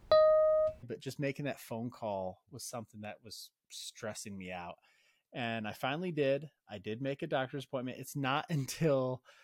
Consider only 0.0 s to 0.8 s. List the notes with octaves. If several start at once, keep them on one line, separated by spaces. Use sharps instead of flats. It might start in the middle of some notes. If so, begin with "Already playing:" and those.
D#5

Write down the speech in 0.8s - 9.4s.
but just making that phone call was something that was stressing me out and i finally did i did make a doctor's appointment it's not until